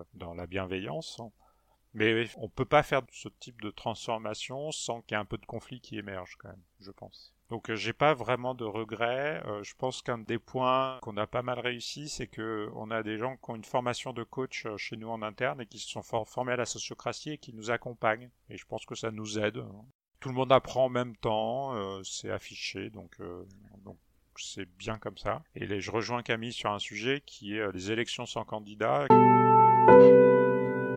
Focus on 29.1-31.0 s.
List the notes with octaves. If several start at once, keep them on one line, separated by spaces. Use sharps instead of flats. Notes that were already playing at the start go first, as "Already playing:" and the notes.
Already playing: B2 G3 A4
C3 G3 B4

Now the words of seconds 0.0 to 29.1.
dans la bienveillance. Hein. Mais on peut pas faire ce type de transformation sans qu'il y ait un peu de conflit qui émerge quand même, je pense. Donc euh, j'ai pas vraiment de regrets. Euh, je pense qu'un des points qu'on a pas mal réussi, c'est que on a des gens qui ont une formation de coach euh, chez nous en interne et qui se sont formés à la sociocratie et qui nous accompagnent. Et je pense que ça nous aide. Tout le monde apprend en même temps, c'est affiché, donc, donc c'est bien comme ça. Et je rejoins Camille sur un sujet qui est euh, les élections sans candidat.